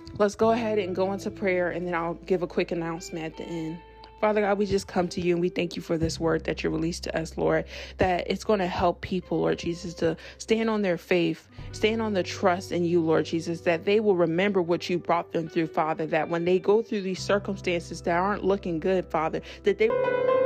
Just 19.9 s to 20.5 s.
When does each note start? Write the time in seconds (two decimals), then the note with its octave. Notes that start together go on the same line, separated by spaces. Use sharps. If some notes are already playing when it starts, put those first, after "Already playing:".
Already playing: C#3 A3 C#4 B4 C5
20.04 B4
20.28 C5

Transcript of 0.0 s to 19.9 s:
let's go ahead and go into prayer and then I'll give a quick announcement at the end. Father God, we just come to you and we thank you for this word that you released to us, Lord, that it's going to help people, Lord Jesus, to stand on their faith, stand on the trust in you, Lord Jesus, that they will remember what you brought them through, Father, that when they go through these circumstances that aren't looking good, Father, that they